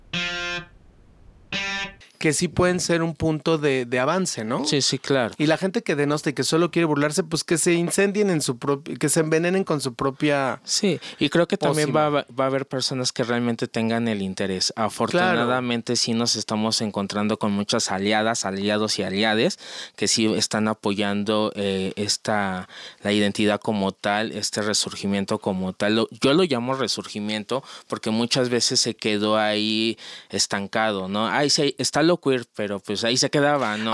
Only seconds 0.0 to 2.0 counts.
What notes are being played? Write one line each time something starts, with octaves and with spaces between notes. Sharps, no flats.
F3
G3